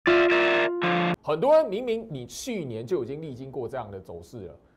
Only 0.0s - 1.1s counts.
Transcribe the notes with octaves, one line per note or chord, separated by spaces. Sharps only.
F4 D5 E5
A#4 D5 E5
D3 F3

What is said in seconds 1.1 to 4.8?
很多人明明你去年就已经历经过这样的走势了，